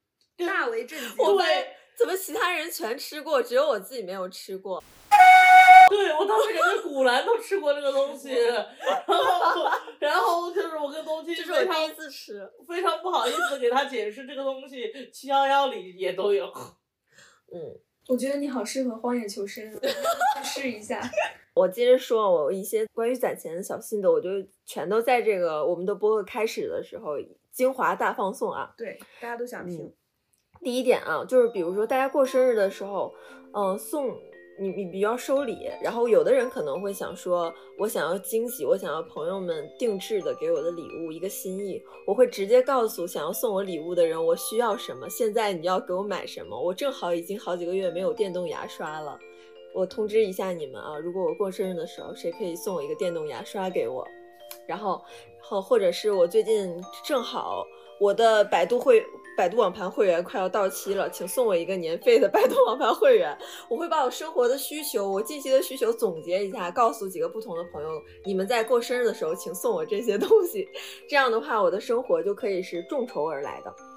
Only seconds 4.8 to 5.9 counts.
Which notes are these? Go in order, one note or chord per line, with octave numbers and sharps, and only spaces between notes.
G#5
F#5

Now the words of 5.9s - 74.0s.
对，我当时感觉古兰都吃过这个东西， 然后然后就是我跟东青，这是我第一次吃，非常不好意思给他解释这个东西，七幺幺里也都有。嗯，我觉得你好适合荒野求生，试一下。我接着说，我一些关于攒钱的小心得，我就全都在这个我们的播客开始的时候精华大放送啊！对，大家都想听。第一点啊，就是比如说大家过生日的时候，嗯，送你你比较收礼，然后有的人可能会想说，我想要惊喜，我想要朋友们定制的给我的礼物一个心意，我会直接告诉想要送我礼物的人我需要什么，现在你要给我买什么，我正好已经好几个月没有电动牙刷了。我通知一下你们啊，如果我过生日的时候，谁可以送我一个电动牙刷给我？然后，后或者是我最近正好我的百度会百度网盘会员快要到期了，请送我一个年费的百度网盘会员。我会把我生活的需求，我近期的需求总结一下，告诉几个不同的朋友，你们在过生日的时候，请送我这些东西。这样的话，我的生活就可以是众筹而来的。